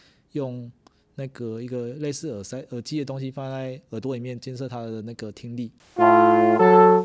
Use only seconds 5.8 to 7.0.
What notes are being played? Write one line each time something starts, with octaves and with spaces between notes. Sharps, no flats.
A2 F4
F#3 A4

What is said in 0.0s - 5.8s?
用那个一个类似耳塞耳机的东西放在耳朵里面监测它的那个听力。